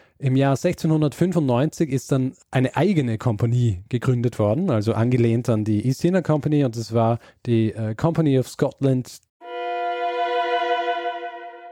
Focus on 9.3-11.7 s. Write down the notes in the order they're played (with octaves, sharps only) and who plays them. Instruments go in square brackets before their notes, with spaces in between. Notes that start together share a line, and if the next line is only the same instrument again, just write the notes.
[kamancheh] F4 B4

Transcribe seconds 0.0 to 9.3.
im Jahr 1695 ist dann eine eigene Kompanie gegründet worden, also angelehnt an die East India Company und das war die äh, Company of Scotland